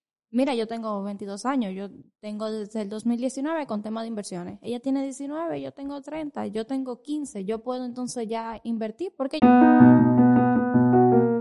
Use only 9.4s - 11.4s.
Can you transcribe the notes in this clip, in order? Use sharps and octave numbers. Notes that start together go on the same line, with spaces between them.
B3
D#4
B2
B2
B3
B3
B3
B2
F#4
A#3